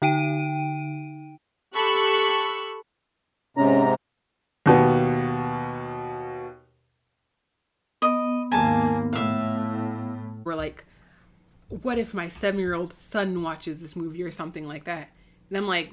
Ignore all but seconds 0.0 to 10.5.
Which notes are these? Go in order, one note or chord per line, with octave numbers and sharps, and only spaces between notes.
D3 D#4 G5 D7 D#7
G4 A4 B5 C#6 E6 F#6
G#2 C3 C#4 A#5
D#2 B2 B3
B3 D#5
D#2 G#2 A#3 G#5 A5
A2 E5 F5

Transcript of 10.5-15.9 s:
were like, "What if my seven year old son watches this movie or something like that?" And I'm like,